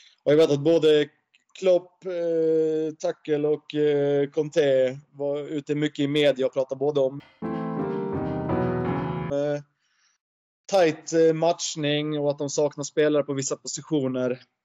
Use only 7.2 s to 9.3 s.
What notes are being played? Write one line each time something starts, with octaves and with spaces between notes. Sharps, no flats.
E3 A3 C4 E4
D3 G3 A#3
E2 C3 D#3 G3
E2 B2 F#3 B3 E4
D2 C#3 E3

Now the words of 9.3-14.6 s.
eh, tight eh, matchning och att de saknar spelare på vissa positioner.